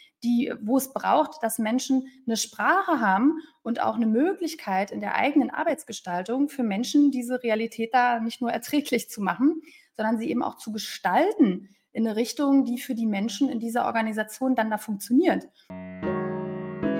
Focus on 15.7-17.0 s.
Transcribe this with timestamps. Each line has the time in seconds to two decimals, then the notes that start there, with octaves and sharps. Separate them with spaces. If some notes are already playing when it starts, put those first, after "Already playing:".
Already playing: F#2
16.03 D#3 G#3 D#4 F#4 C#5
16.83 E3 G#3 C#4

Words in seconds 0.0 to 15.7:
die, wo es braucht, dass Menschen eine Sprache haben und auch eine Möglichkeit in der eigenen Arbeitsgestaltung für Menschen diese Realität da nicht nur erträglich zu machen, sondern sie eben auch zu gestalten in eine Richtung, die für die Menschen in dieser Organisation dann da funktioniert.